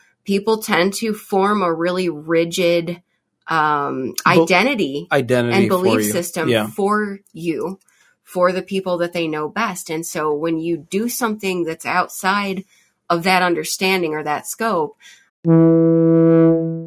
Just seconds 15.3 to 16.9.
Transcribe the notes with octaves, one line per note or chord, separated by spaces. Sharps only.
E3